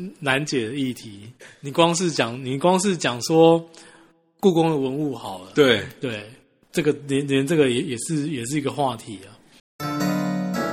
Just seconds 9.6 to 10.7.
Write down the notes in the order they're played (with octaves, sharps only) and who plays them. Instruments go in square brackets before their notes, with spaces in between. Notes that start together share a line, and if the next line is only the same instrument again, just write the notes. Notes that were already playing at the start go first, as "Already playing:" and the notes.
[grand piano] D3 [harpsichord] F3 A4
[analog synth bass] F#3 [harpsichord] B3 F4 D#5
[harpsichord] D2 C#4 E5 [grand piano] A#3 E4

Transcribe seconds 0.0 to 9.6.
难解的议题。你光是讲，你光是讲说故宫的文物好了，对，对，这个连连这个也也是也是一个话题啊。